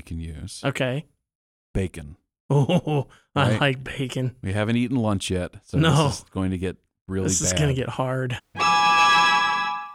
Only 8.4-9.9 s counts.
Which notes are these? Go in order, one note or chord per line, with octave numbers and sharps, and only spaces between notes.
G#5 B5 D6 E6 G#6